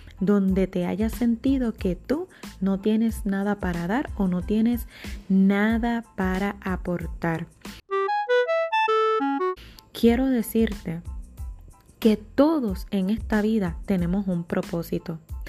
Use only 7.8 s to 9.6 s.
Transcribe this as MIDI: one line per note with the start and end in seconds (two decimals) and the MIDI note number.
7.91 8.04 67
8.08 8.22 80
8.29 8.42 71
8.48 8.65 76
8.72 8.85 81
8.88 9.20 69
9.20 9.36 61
9.40 9.50 66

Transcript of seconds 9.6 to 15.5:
Quiero decirte que todos en esta vida tenemos un propósito